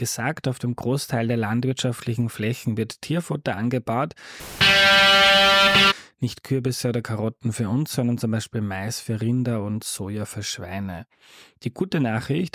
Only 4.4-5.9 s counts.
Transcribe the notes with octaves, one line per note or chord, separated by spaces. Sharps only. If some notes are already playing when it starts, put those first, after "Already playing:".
G3
G3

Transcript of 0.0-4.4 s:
gesagt, auf dem Großteil der landwirtschaftlichen Flächen wird Tierfutter angebaut,